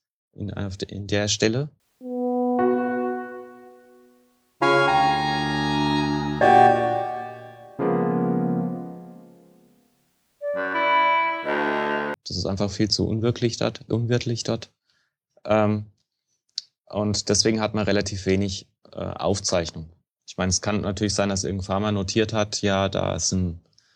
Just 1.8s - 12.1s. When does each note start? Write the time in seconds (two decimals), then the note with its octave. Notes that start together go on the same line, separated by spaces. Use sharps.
2.04 B3
2.59 F#4
4.62 C#3 F4 C#5 F5 G#5
4.88 D2 G5 G#5 A#5
6.41 A#2 F#4 G4 D5 D#5
7.79 C#3 F3 G#3 A#3 B3
10.42 D5
10.56 F#2
10.74 E4
11.45 D2 D#5